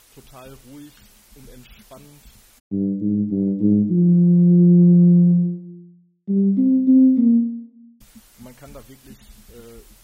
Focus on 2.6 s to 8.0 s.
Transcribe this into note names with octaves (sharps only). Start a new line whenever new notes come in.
G2
G#2
G2
G#2
F3
G3
C4
C4
A#3